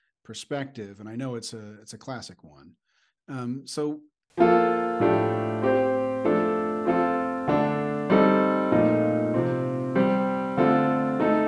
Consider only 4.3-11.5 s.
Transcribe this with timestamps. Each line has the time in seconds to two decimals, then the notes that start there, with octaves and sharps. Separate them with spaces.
4.37 F3 A#3 F4 A4
5.00 A2 F3 A3 D4 G4
5.62 C4 G4 C5
6.24 F3 A3 D4 A4
6.85 F3 C4 F4 A4
7.48 D3 A3 D4
8.10 G3 C4 D#4 A4
8.71 A#2 F3 A3 D#4
9.34 C3 F3 C4
9.95 G3 C4 G4 C5
10.57 D3 A3 C4 F4 A4
11.20 A3 D#4 A4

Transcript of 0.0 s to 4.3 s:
perspective, and I know it's a it's a classic one. Um, so